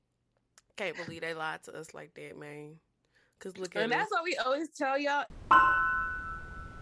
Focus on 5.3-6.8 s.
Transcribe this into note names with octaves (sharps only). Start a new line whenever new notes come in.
A#5 C6 E6 F#6